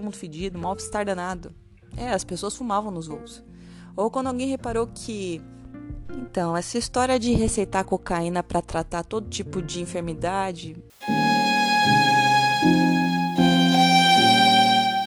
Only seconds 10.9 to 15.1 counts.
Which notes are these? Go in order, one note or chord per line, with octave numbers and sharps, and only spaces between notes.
D#3 G3 A#3 C#4 G#5
C3 D#3 G#3 C#4
F3 C4 D#4
F3 C4 F4 G5
G5
A#2 G3 C#4 F4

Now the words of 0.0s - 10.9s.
mundo fedido, mal estar danado. É, as pessoas fumavam nos voos. Ou quando alguém reparou que então, essa história de receitar cocaína para tratar todo tipo de enfermidade,